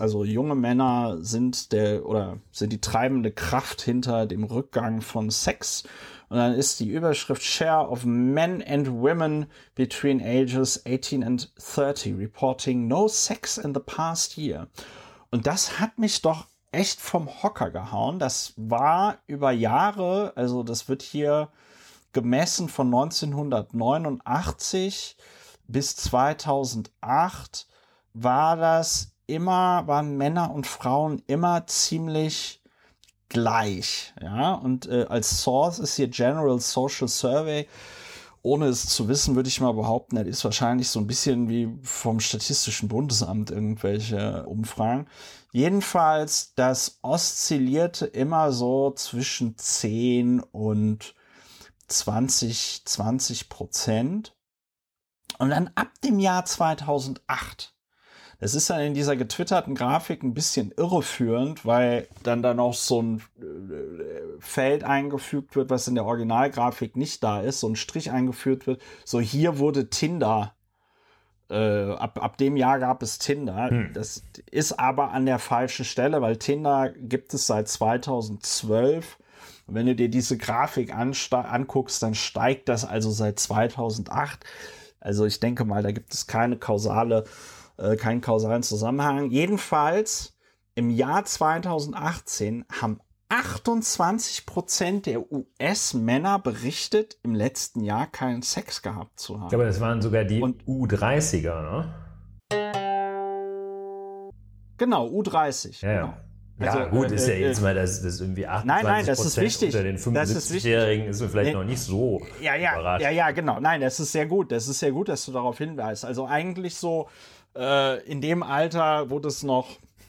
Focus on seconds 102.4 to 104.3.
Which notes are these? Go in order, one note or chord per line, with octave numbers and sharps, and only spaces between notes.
G#3
G3